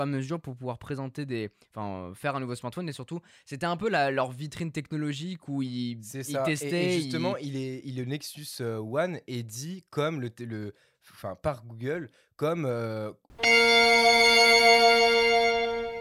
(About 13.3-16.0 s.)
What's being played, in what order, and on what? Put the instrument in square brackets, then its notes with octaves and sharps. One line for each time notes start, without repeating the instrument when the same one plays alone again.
[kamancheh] A#3 [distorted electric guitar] F5 [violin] C#7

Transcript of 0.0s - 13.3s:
à mesure pour pouvoir présenter des. Enfin, euh, faire un nouveau smartphone. Et surtout, c'était un peu la- leur vitrine technologique où ils. Et- testaient. Et, justement, ils- il est, il, le Nexus euh, One est dit comme le, le, enfin par Google comme euh,